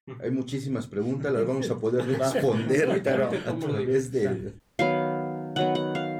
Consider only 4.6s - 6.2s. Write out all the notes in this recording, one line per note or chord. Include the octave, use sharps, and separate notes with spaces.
D#3 F#3 B3 F5
D#3 F#3 B3 F#5
F#5
F5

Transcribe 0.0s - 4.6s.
hay muchísimas preguntas, las vamos a poder responder pero a través de- del.